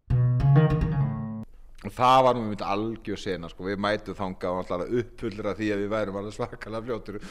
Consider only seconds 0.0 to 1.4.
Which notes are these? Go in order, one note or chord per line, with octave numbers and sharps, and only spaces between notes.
B2
C#3
D#3
D#3
D#3
C#3
A2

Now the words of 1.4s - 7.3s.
Og það var nú með algjör sena sko, við mætum þangað og alltaf uppfullra því að við værum alveg svakalega fljótur.